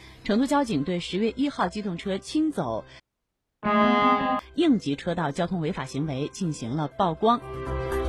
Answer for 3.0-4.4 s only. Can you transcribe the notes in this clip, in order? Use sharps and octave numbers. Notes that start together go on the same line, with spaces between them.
G#3 A3
B3
C4
C4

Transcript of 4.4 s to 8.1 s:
应急车道交通违法行为进行了曝光。